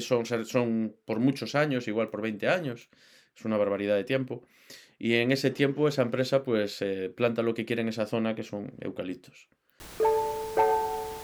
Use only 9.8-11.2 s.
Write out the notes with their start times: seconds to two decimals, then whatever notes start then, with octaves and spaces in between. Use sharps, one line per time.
10.00 A4 D5 A5
10.57 A4 C#5 F#5 A5